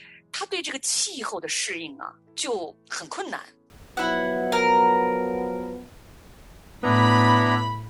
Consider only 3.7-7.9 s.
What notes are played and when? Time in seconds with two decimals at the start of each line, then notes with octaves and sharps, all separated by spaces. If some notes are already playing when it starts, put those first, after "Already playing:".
3.97 F3 F#3 B3 E4 F#5
4.52 A#4
6.84 A2 B3 D4 E4 A#5 B5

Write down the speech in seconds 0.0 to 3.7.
他对这个气候的适应啊就很困难。